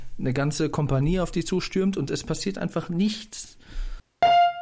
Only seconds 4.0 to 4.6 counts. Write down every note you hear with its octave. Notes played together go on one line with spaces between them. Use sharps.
F5